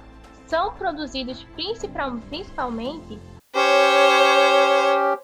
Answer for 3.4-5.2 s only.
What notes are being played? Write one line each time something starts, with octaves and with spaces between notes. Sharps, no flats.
C#4 G4 C5 C#5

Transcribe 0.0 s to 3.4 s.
São produzidos principalmente